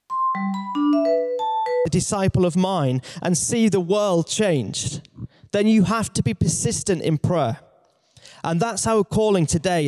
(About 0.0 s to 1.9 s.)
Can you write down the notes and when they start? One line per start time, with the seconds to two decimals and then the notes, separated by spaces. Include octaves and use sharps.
0.10 C6
0.35 G3
0.54 B5
0.75 D4
0.93 E5
1.05 B4
1.39 A5
1.66 B4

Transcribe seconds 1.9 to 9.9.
a disciple of mine and see the world changed, then you have to be persistent in prayer. And that's our calling today